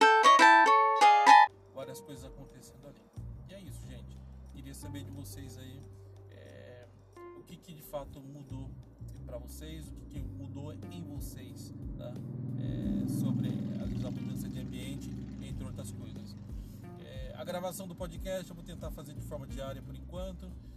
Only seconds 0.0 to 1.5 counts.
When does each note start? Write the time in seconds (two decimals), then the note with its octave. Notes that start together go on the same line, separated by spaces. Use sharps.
0.01 A4 G5
0.23 E4 C#5 D#5
0.39 E4 G5 A5
0.66 A4 C#5
1.01 G#4 D5 D#5 F5
1.27 D#5 G#5 A5 B5